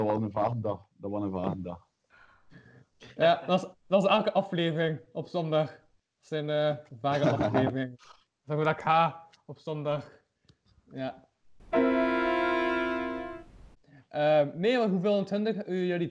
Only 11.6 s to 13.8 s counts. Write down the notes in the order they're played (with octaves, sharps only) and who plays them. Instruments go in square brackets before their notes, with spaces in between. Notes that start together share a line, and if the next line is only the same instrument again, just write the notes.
[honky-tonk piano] C4 A#4 E5 [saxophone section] E4 F4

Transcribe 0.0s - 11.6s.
was een vage dag. Dat was een vage dag. Ja, dat is, dat is elke aflevering op zondag. Dat zijn eh vage afleveringen. Zeg maar dat ik ga op zondag. Ja.